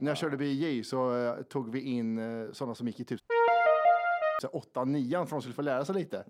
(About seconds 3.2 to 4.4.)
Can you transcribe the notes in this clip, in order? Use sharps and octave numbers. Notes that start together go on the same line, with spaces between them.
A#4
F5
D#5
F5
D#5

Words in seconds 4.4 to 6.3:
8-9 för att de skulle få lära sig lite.